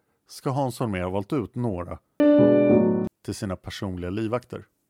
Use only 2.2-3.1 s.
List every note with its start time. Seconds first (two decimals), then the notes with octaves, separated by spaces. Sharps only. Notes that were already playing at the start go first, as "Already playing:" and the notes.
Already playing: D4 D5
2.38 B2 G#3 B3
2.70 A2 F#3 B3 D#4 F#4